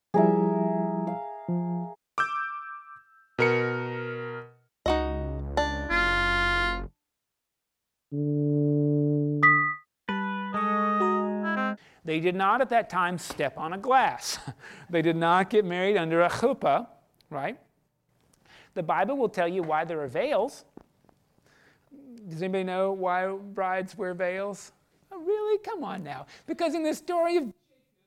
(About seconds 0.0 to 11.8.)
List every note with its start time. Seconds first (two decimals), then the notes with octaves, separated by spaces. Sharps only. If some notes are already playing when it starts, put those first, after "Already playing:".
0.14 F3 G3 E4 G#4 A#4 E5
1.07 F5
1.49 F3
2.18 D6 E6 G6
3.39 B2 A#4 C#7
4.86 C#2 D#4 F#4 D#5
5.57 D4
5.90 F#1 F4
8.13 D3
9.43 D#6 B6
10.09 G3 B4 A5
10.54 G#3 A4 D#5 C#6
11.00 F#4 G#5 A#5
11.44 E4
11.56 C4